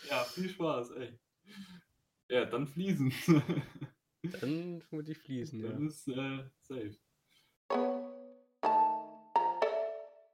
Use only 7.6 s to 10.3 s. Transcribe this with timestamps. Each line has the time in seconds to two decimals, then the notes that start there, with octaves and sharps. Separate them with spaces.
7.70 B3 B4 C#5
8.63 D#3 A3 A5
9.36 F3 A#5
9.62 A4 D5 E5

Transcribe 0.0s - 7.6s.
Ja, viel Spaß, ey. Ja, dann Fliesen. Dann vermutlich Fliesen, dann ja. Dann ist äh, safe.